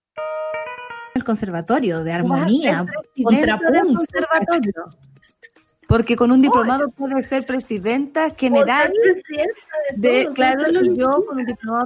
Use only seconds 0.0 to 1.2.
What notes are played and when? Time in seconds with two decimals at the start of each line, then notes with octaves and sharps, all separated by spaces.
0.18 A#4 D#5
0.54 A#4
0.66 B4
0.78 B4
0.90 A#4